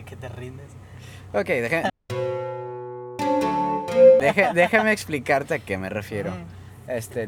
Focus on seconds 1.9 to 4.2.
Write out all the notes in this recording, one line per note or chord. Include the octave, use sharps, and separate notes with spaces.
B2
C#4 D4
D2 F#3 A4
F3 A#3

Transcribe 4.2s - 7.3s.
deja- déjame explicarte a qué me refiero. Este,